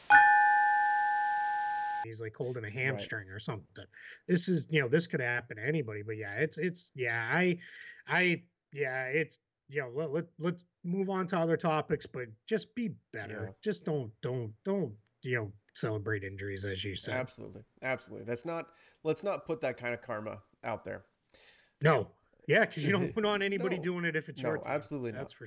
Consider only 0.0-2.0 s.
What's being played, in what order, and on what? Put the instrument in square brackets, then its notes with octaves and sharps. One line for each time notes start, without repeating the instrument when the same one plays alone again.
[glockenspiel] G#5 F#6 G6 A6